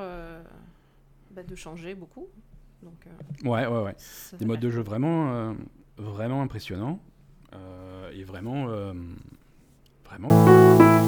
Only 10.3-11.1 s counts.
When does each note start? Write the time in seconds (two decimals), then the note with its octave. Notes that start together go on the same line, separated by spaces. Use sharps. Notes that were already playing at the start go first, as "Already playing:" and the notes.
Already playing: A2 E3
10.47 F#4
10.80 E4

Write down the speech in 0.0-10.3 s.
bah, de changer beaucoup. Donc, ouais, ouais, ouais. Des modes de jeu vraiment, vraiment impressionnants et vraiment, vraiment